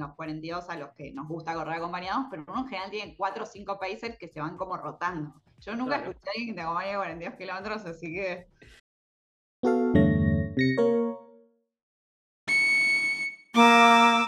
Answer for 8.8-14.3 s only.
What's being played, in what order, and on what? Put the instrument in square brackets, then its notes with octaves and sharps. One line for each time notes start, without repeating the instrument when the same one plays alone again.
[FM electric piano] B3 F#4 A4 F5
E2 G2 D3 A3 C#5 A#6
C3 A#6 C#7
A#3 A#4 C#5
[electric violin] C#7
[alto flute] A#3 [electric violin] D6 E6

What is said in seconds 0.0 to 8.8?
los 42 a los que nos gusta correr acompañados, pero uno en general tiene 4 o 5 pacers que se van como rotando. Yo nunca escuché a alguien que te acompañe 42 kilómetros, así que...